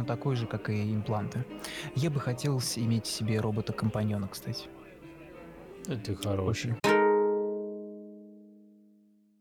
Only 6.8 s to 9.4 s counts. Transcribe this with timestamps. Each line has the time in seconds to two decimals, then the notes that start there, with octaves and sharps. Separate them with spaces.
6.84 G#3 D#4 A4 A#4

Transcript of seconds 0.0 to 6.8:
такой же, как и импланты. Я бы хотел иметь себе робота-компаньона, кстати. Это хороший,